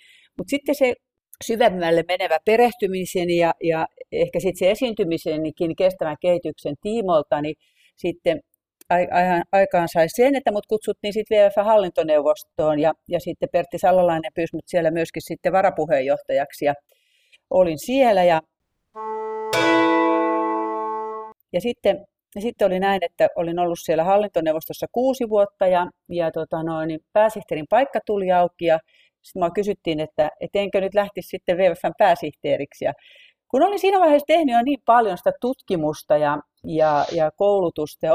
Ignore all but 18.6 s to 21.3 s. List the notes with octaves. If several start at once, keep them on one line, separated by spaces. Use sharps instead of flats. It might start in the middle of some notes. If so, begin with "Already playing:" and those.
A3
E4 B4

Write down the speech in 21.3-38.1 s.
ja sitten, ja sitten oli näin, että olin ollut siellä hallintoneuvostossa kuusi vuotta ja, ja tota noin, niin pääsihteerin paikka tuli auki ja sitten mua kysyttiin, että, että enkö nyt lähtisi sitten WWFn pääsihteeriksi ja kun olin siinä vaiheessa tehnyt jo niin paljon sitä tutkimusta ja, ja, ja koulutusta ja